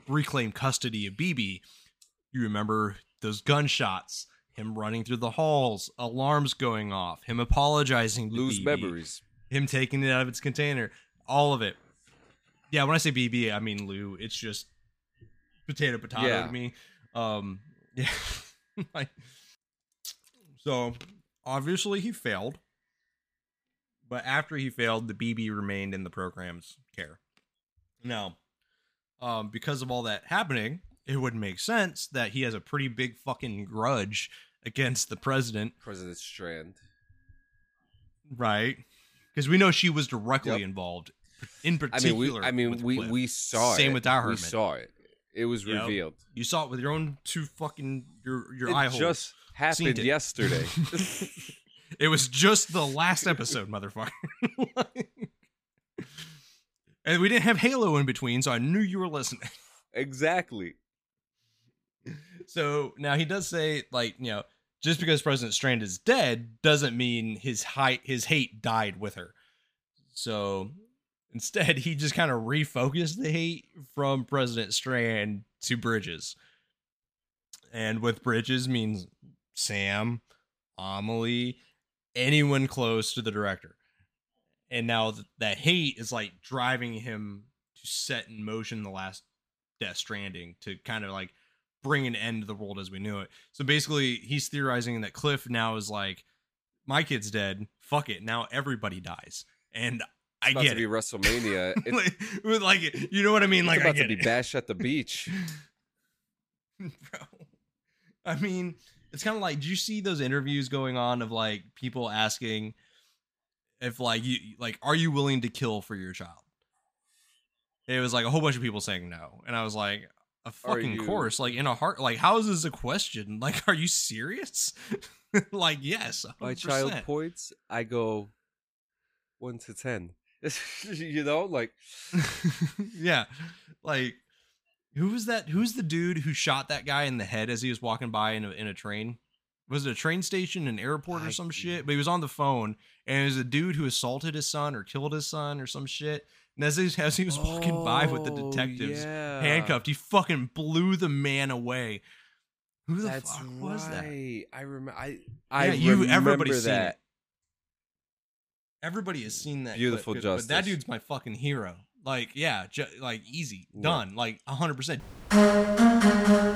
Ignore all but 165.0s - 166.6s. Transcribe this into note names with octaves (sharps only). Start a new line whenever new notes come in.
G#3
A#3
G#3
G#3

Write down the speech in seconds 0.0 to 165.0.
reclaim custody of BB. You remember those gunshots, him running through the halls, alarms going off, him apologizing to Lose BB, memories. him taking it out of its container, all of it. Yeah, when I say BB, I mean Lou. It's just potato potato Yeah. to me. Um, yeah. Like- so obviously he failed, but after he failed, the BB remained in the program's care. Now, um, because of all that happening, it would make sense that he has a pretty big fucking grudge against the president President Strand. Right. Because we know she was directly Yep. involved, in I particular. mean, we, I mean, we, we saw it. Same with Our We saw it. It was Yep. revealed. You saw it with your own two fucking your your it eye holes. just happened yesterday. it was just the last episode, motherfucker. and we didn't have Halo in between, so I knew you were listening. exactly. So now he does say, like, you know, just because President Strand is dead doesn't mean his height, his hate died with her. So instead, he just kind of refocused the hate from President Strand to Bridges, and with Bridges means Sam, Amelie, anyone close to the director. And now th- that hate is like driving him to set in motion the last Death Stranding to kind of like bring an end to the world as we knew it. So basically, he's theorizing that Cliff now is like, my kid's dead. Fuck it. Now everybody dies, and I It's about get to be it. WrestleMania. It's like, you know what I mean? Like, I about to be it. Bash at the Beach. bro. I mean, it's kind of like, do you see those interviews going on of like people asking if like you like, are you willing to kill for your child? It was like a whole bunch of people saying no, and I was like, a fucking you- course, like in a heart, like how is this a question? Like, are you serious? like, yes, 100%. My child points, I go one to ten. you know, like yeah, like who was that? Who's the dude who shot that guy in the head as he was walking by in a in a train? Was it a train station, an airport, or I- some shit? But he was on the phone, and it was a dude who assaulted his son or killed his son or some shit. And as he, as he was walking by with the Oh, detectives yeah. handcuffed, he fucking blew the man away. Who the That's fuck was that? right. I remember. I I Yeah, you- everybody's seen that. Everybody has seen that. Beautiful clip, but- But that dude's my fucking hero. Like, yeah, ju- like easy, Yeah. done, like hundred percent.